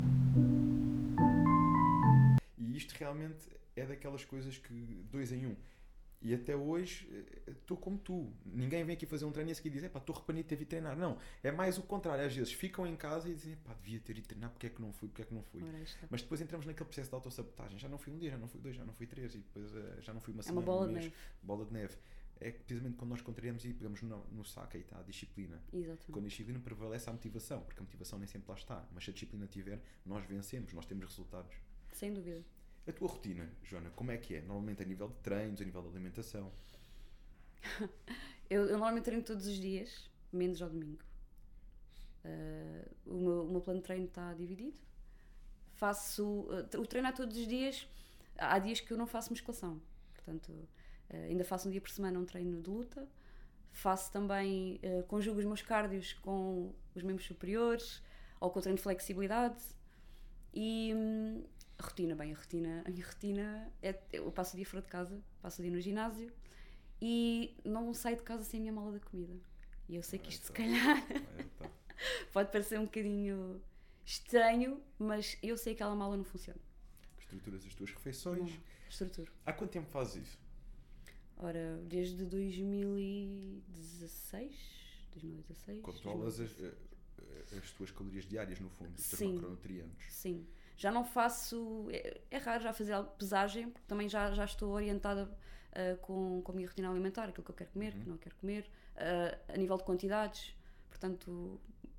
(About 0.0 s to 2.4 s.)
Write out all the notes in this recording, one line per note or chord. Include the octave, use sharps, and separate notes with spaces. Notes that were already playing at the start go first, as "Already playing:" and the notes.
Already playing: C2 C3 F3 B3
C2 B2 B3 D4
G#2 E3 B3 D4 A5
C6
B5
C3 F3 A3 A5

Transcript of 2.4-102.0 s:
E isto realmente é daquelas coisas que dois em um. E até hoje eh, estou como tu. Ninguém vem aqui fazer um treino e a seguir diz: pá, estou arrependido de ter ido treinar. Não. É mais o contrário. Às vezes ficam em casa e dizem: pá, devia ter ido treinar, porque é que não fui, porque é que não fui. Está. Mas depois entramos naquele processo de autossabotagem. Já não fui um dia, já não fui dois, já não fui três, e depois eh, já não fui uma É semana. uma bola um de neve. Bola de neve. É que precisamente quando nós contrariamos e pegamos no, no saco, aí está a disciplina. Exatamente. Quando a disciplina prevalece a motivação, porque a motivação nem sempre lá está. Mas se a disciplina tiver, nós vencemos, nós temos resultados. Sem dúvida. A tua rotina, Joana, como é que é? Normalmente a nível de treinos, a nível de alimentação. Eu, eu normalmente treino todos os dias, menos ao domingo. Ah, o, meu, o meu plano de treino está dividido. Faço. ah, o treinar todos os dias. Há dias que eu não faço musculação. Portanto, ah, ainda faço um dia por semana um treino de luta. Faço também. ah, conjugo os meus cardios com os membros superiores ou com o treino de flexibilidade. E. hum, rotina, bem, a rotina, a minha rotina é. Eu passo o dia fora de casa, passo o dia no ginásio e não saio de casa sem a minha mala da comida. E eu sei que isto, se calhar, É, tá. pode parecer um bocadinho estranho, mas eu sei que aquela mala não funciona. Estruturas as tuas refeições. Não, estrutura. Há quanto tempo fazes isso? Ora, desde 2016, 2016. Controlas as, eh, as tuas calorias diárias, no fundo, os teus Sim. macronutrientes. Sim. Já não faço. É, é raro já fazer pesagem, porque também já, já estou orientada ah, com, com a minha rotina alimentar, aquilo que eu quero comer, que não quero comer, ah, a nível de quantidades. Portanto,